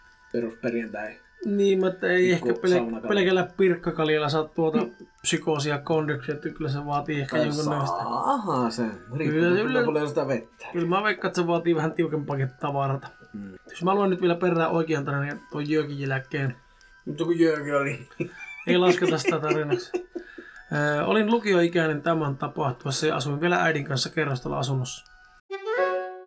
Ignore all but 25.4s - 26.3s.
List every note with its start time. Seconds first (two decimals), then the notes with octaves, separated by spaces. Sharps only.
25.50 G4
25.64 A4
25.72 B4
25.77 F#4 C#5